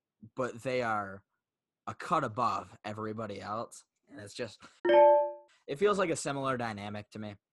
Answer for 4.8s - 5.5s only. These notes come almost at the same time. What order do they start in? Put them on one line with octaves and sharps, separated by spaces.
F4 D5 A5